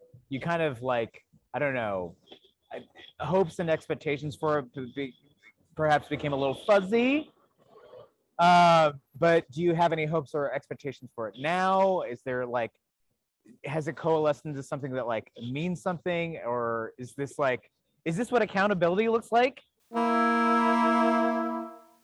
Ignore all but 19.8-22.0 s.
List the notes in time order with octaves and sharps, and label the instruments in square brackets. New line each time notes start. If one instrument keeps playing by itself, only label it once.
[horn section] A#3 E4